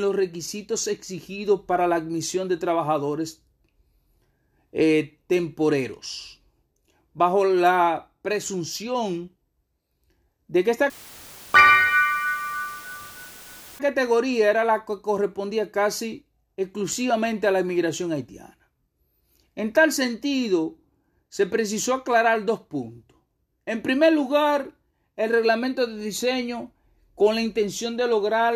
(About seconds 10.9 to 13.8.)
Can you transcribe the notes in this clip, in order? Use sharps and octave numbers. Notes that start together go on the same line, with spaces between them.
D6 F#6 A#6 C7 D7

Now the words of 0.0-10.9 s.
los requisitos exigidos para la admisión de trabajadores eh, temporeros, bajo la presunción de que esta